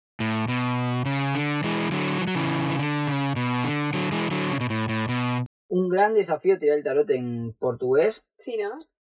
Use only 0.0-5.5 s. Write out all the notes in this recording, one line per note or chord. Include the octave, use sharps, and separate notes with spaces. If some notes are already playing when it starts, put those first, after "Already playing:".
A2
B2
C#3
D3
E3 G#3
D3 F#3
E3
F#3
C#3 E3
E3
D3
C#3
B2
D3
D3 F#3
E3 G#3
D3 F#3
C#3
B2
A2
A2
B2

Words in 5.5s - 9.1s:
Un gran desafío tirar el tarot en portugués. Sí, ¿no?